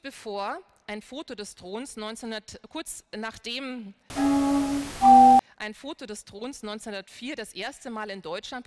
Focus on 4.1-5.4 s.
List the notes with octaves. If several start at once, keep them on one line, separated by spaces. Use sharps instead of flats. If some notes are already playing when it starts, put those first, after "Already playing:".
C#4 G#4 D#5 E5
B3 G4 B5 D6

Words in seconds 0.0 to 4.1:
bevor ein Foto des Throns 1900, kurz nachdem